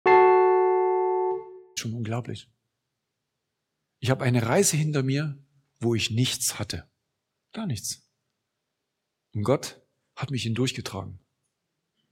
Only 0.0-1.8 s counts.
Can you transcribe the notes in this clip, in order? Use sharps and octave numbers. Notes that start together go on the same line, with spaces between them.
F#4 A4 A5 C7